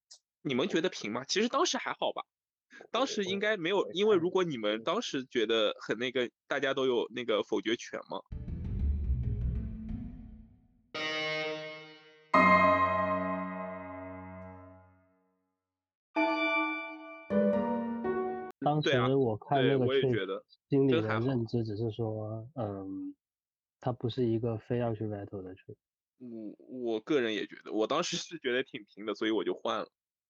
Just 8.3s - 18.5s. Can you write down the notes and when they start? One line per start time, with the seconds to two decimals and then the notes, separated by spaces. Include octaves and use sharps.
8.32 D3
8.48 E2
8.64 G1
8.79 D2
9.04 B1
9.23 G#2
9.41 E3
9.55 A3
9.89 B3
10.95 A#4 D#5
12.34 F#2 D#5 C6 C7
16.16 D#4 E5 F#5 A5 D6
17.30 G#3 B4 D5
17.53 A#3 A#5
18.04 F#4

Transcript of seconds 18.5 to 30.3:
当时我看，那个我也觉得。心里的认知只是说，嗯，他不是一个非要去 battle 的球。我我个人也觉得，我当时是觉得挺平的，所以我就换了。